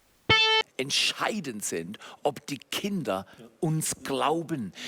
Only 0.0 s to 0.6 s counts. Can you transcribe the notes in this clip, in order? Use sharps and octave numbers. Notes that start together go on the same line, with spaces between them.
A4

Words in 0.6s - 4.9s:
entscheidend sind, ob die Kinder uns glauben.